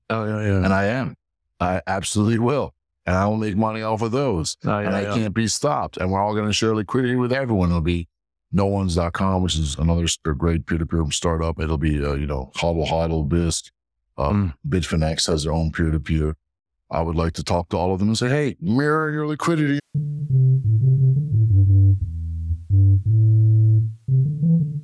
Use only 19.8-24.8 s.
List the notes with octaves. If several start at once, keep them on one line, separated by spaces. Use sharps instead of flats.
D3
C3
A2
C3
C3
D3
A2
G2
G2
E2
G2
A2
C3
D3
E3
D3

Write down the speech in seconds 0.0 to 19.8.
Oh, yeah, yeah. And I am. I absolutely will. And I will make money off of those. Oh, yeah, and I yeah. can't be stopped. And we're all going to share liquidity with everyone. It'll be noones.com, which is another great peer-to-peer startup. It'll be, uh, you know, Hodl Hodl Bisq. Um, mm. Bitfinex has their own peer-to-peer. I would like to talk to all of them and say, Hey, mirror your liquidity